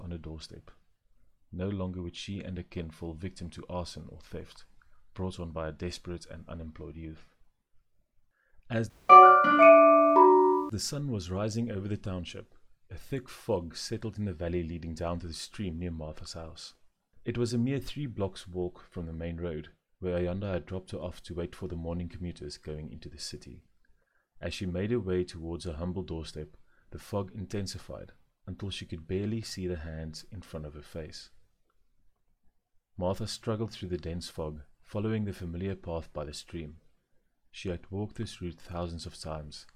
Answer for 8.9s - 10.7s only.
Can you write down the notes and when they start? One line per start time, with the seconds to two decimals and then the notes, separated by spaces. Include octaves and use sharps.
9.09 F#4 C#5 D5 F#5 D6
9.23 F6 F#6
9.44 D4
9.59 E5 D6 C#7 D#7
10.16 F#4 A#5 B5